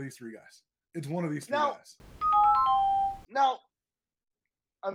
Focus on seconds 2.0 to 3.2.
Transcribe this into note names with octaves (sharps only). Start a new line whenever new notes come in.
D#6
G#5
E6
C6
G5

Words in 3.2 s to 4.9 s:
now, I'm